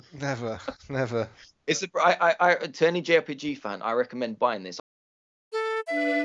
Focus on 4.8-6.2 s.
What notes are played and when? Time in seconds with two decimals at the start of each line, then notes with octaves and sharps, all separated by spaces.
5.53 A4
5.87 D4 B4 E5